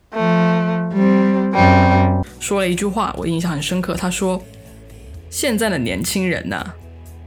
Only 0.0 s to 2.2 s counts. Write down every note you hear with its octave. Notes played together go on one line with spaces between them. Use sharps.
F3 A3
G3 C4
F#2 G3 C4